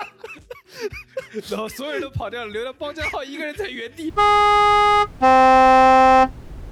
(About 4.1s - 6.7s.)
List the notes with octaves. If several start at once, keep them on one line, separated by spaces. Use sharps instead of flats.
G#4
C4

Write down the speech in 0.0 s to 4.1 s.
然后所有人都跑掉了，留了包浆浩一个人在原地。